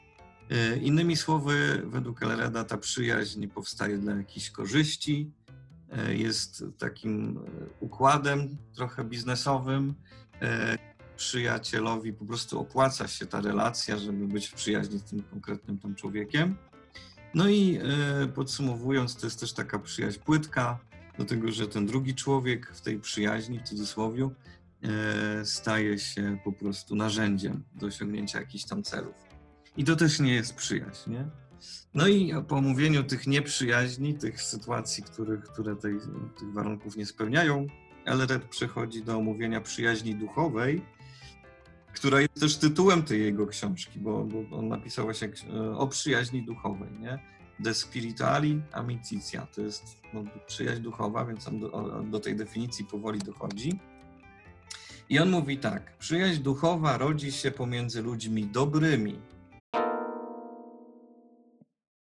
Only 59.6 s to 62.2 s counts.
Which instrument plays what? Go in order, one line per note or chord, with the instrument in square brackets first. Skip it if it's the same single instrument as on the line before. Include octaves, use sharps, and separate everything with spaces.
[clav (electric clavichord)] A#3 B3 D#4 F4 A4 A#4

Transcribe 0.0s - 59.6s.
E, Innymi słowy, według Elreda ta przyjaźń powstaje dla jakichś korzyści, e, jest takim e, układem trochę biznesowym. Przyjacielowi po prostu opłaca się ta relacja, żeby być w przyjaźni z tym konkretnym tam człowiekiem. No i podsumowując, to jest też taka przyjaźń płytka, dlatego że ten drugi człowiek w tej przyjaźni, w cudzysłowie, staje się po prostu narzędziem do osiągnięcia jakichś tam celów. I to też nie jest przyjaźń, nie? No i po omówieniu tych nieprzyjaźni, tych sytuacji, których, które tej, tych warunków nie spełniają, Elred przechodzi do omówienia przyjaźni duchowej, która jest też tytułem tej jego książki, bo, bo on napisał właśnie ks- o przyjaźni duchowej, nie? De spirituali amicitia, to jest no, przyjaźń duchowa, więc on do, do tej definicji powoli dochodzi. I on mówi tak, przyjaźń duchowa rodzi się pomiędzy ludźmi dobrymi,